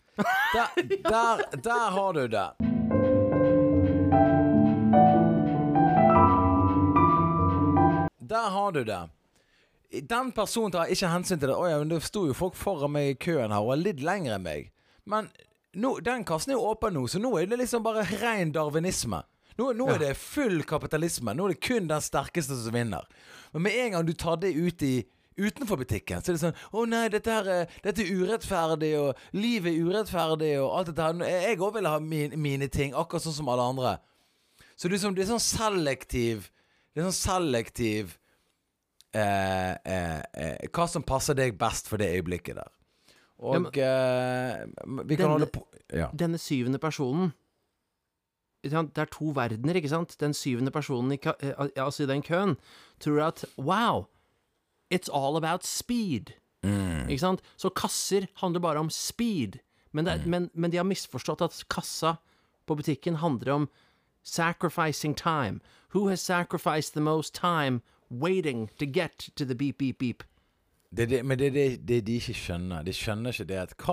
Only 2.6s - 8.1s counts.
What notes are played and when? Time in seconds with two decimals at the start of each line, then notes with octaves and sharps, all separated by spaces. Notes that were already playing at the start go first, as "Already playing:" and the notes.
Already playing: E2 A2
2.71 B2
2.91 G2 C5
3.12 G2
3.32 D3 C5
3.51 D3
3.72 F#2
3.92 D3
4.12 D3 E5 G5
4.32 D3
4.53 A2
4.74 A2
4.93 E3 D5 F#5
5.13 E3
5.34 D3
5.55 D3
5.75 E3 G5
5.86 F#5
5.95 A2 E5 G5
6.10 E6
6.15 F#2 B5 D6
6.36 F#2
6.56 G2
6.76 D3
6.96 E3 B5 D6
7.16 E3
7.37 F#2
7.56 D3
7.77 E3 G5 B5